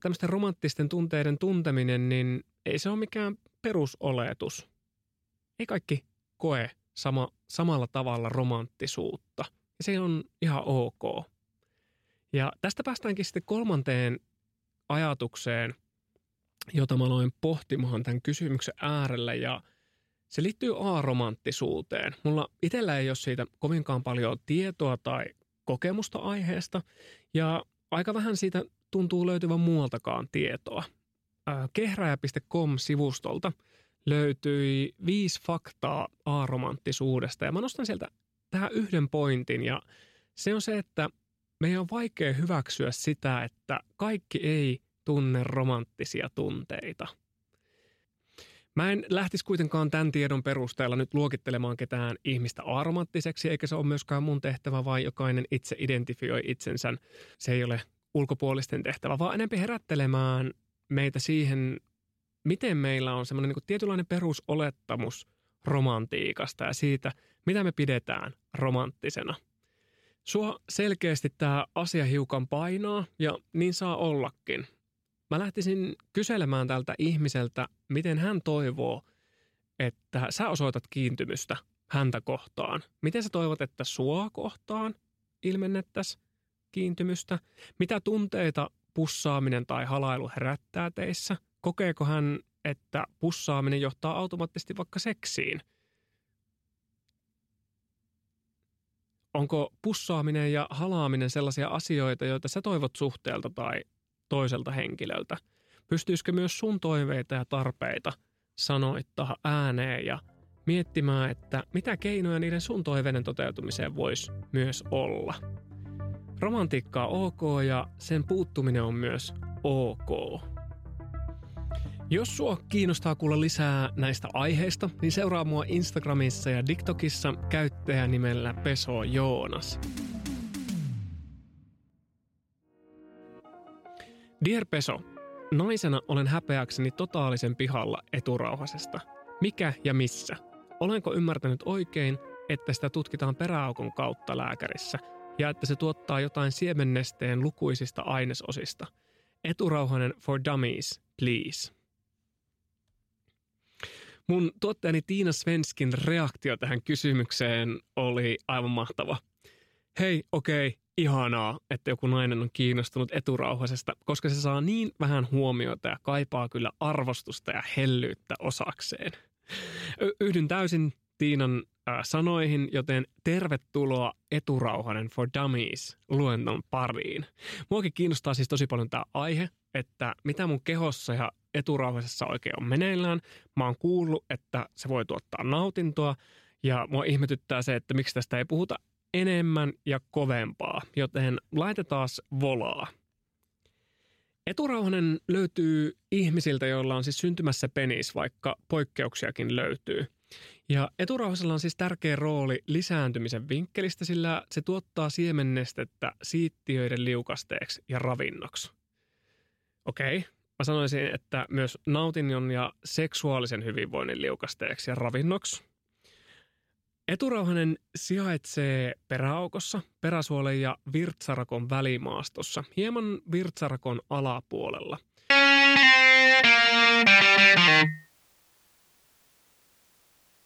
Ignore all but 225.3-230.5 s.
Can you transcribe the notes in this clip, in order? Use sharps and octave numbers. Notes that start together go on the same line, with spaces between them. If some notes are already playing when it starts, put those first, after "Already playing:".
Already playing: C#4
C#4
C4
A#3
G3
G3
G3
F3
D#3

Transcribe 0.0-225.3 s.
tämmöisten romanttisten tunteiden tunteminen, niin ei se ole mikään perusoletus. Ei kaikki koe sama, samalla tavalla romanttisuutta– ja se on ihan ok. Ja tästä päästäänkin sitten kolmanteen ajatukseen, jota mä aloin pohtimaan tämän kysymyksen äärellä ja se liittyy aromanttisuuteen. Mulla itsellä ei ole siitä kovinkaan paljon tietoa tai kokemusta aiheesta ja aika vähän siitä tuntuu löytyvän muualtakaan tietoa. Kehräjä.com-sivustolta löytyi viisi faktaa aromanttisuudesta ja mä nostan sieltä tähän yhden pointin ja se on se, että meidän on vaikea hyväksyä sitä, että kaikki ei tunne romanttisia tunteita. Mä en lähtisi kuitenkaan tämän tiedon perusteella nyt luokittelemaan ketään ihmistä aromanttiseksi, eikä se ole myöskään mun tehtävä, vaan jokainen itse identifioi itsensä. Se ei ole ulkopuolisten tehtävä, vaan enempi herättelemään meitä siihen, miten meillä on semmoinen niin tietynlainen perusolettamus romantiikasta ja siitä, mitä me pidetään romanttisena. Sua selkeästi tämä asia hiukan painaa ja niin saa ollakin. Mä lähtisin kyselemään tältä ihmiseltä, miten hän toivoo, että sä osoitat kiintymystä häntä kohtaan. Miten sä toivot, että sua kohtaan ilmennettäisiin kiintymystä? Mitä tunteita pussaaminen tai halailu herättää teissä? Kokeeko hän että pussaaminen johtaa automaattisesti vaikka seksiin. Onko pussaaminen ja halaaminen sellaisia asioita, joita sä toivot suhteelta tai toiselta henkilöltä? Pystyisikö myös sun toiveita ja tarpeita sanoittaa ääneen ja miettimään, että mitä keinoja niiden sun toiveiden toteutumiseen voisi myös olla? Romantiikka on ok ja sen puuttuminen on myös ok. Jos sua kiinnostaa kuulla lisää näistä aiheista, niin seuraa mua Instagramissa ja TikTokissa käyttäjänimellä Peso Joonas. Dear Peso, naisena olen häpeäkseni totaalisen pihalla eturauhasesta. Mikä ja missä? Olenko ymmärtänyt oikein, että sitä tutkitaan peräaukon kautta lääkärissä ja että se tuottaa jotain siemennesteen lukuisista ainesosista? Eturauhanen for dummies, please. Mun tuottajani Tiina Svenskin reaktio tähän kysymykseen oli aivan mahtava. Hei, okei, okay, ihanaa, että joku nainen on kiinnostunut eturauhasesta, koska se saa niin vähän huomiota ja kaipaa kyllä arvostusta ja hellyyttä osakseen. Yhdyn täysin Tiinan sanoihin, joten tervetuloa Eturauhanen for Dummies luennon pariin. Muakin kiinnostaa siis tosi paljon tämä aihe, että mitä mun kehossa ja eturauhasessa oikein on meneillään. Mä oon kuullut, että se voi tuottaa nautintoa ja mua ihmetyttää se, että miksi tästä ei puhuta enemmän ja kovempaa, joten laitetaan volaa. Eturauhanen löytyy ihmisiltä, joilla on siis syntymässä penis, vaikka poikkeuksiakin löytyy. Ja eturauhasella on siis tärkeä rooli lisääntymisen vinkkelistä, sillä se tuottaa siemennestettä siittiöiden liukasteeksi ja ravinnoksi. Okei, Mä sanoisin, että myös nautinnon ja seksuaalisen hyvinvoinnin liukasteeksi ja ravinnoksi. Eturauhanen sijaitsee peräaukossa, peräsuolen ja virtsarakon välimaastossa, hieman virtsarakon alapuolella.